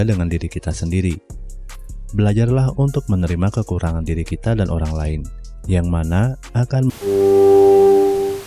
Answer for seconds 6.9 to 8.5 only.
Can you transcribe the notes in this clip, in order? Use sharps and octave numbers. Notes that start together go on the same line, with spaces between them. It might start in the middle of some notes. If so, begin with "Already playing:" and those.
G2 G4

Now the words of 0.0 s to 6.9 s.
dengan diri kita sendiri. Belajarlah untuk menerima kekurangan diri kita dan orang lain, yang mana akan